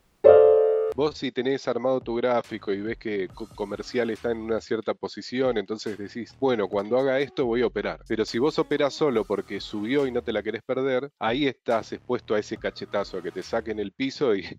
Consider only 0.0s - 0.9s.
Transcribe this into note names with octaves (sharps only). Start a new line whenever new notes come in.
A4 C5 D5 D#5 F5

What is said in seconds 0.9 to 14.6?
Vos si tenés armado tu gráfico y ves que comercial está en una cierta posición, entonces decís, bueno, cuando haga esto voy a operar. Pero si vos operas solo porque subió y no te la querés perder, ahí estás expuesto a ese cachetazo, a que te saquen el piso y,